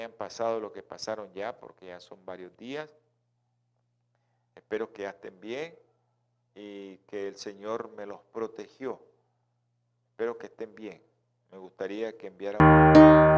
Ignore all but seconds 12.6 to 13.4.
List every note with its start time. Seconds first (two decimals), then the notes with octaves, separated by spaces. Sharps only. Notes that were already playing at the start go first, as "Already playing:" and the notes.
Already playing: D#2 D#3 D#4
12.95 D#4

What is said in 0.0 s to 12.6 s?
hayan pasado lo que pasaron ya, porque ya son varios días. Espero que estén bien y que el Señor me los protegió. Espero que estén bien. Me gustaría que enviara